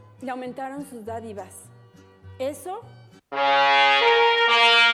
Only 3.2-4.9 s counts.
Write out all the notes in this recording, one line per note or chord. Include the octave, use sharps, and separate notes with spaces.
C#3
A#4
A#3